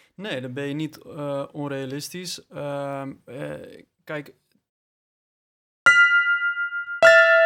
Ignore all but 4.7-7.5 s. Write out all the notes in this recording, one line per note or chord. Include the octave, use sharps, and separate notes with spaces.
F6 B6
E5 F6 A6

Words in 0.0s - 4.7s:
Nee, dan ben je niet uh, onrealistisch. Uh, kijk,